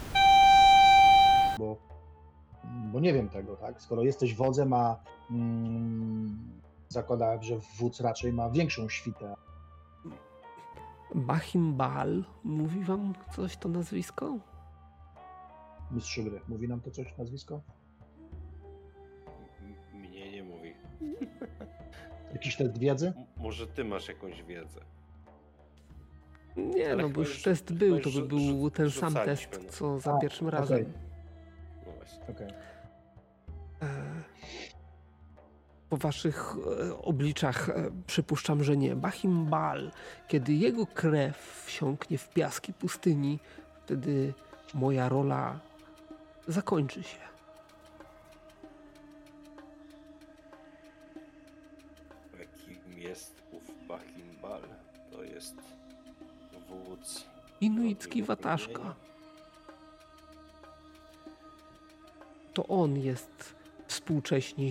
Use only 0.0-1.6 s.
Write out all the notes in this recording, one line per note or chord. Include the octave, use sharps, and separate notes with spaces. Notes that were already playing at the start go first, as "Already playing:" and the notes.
G5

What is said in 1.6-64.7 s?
bo, bo nie wiem tego, tak? Skoro jesteś wodzem, a mm, zakładałem, że wódz raczej ma większą świtę. Bahimbal, mówi wam coś to nazwisko? Mistrz gry. Mówi nam to coś nazwisko? M- Mnie nie mówi. Jakiś test wiedzy? M- Może ty masz jakąś wiedzę. Nie, Ale no bo już już- test był, już to by był rzu- ten sam test, no. co za A, pierwszym okej. razem. No właśnie. Okej. E, Po waszych e, obliczach e, przypuszczam, że nie. Bahimbal, kiedy jego krew wsiąknie w piaski pustyni, wtedy moja rola zakończy się. Kim jest Inuicki wataszka. To on jest współcześnie